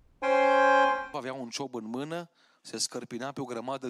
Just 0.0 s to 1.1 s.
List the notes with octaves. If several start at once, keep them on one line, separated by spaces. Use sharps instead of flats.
C#4 C5 G5 G#5 C6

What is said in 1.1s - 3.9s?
avea un ciob în mână, se scărpinea pe o grămadă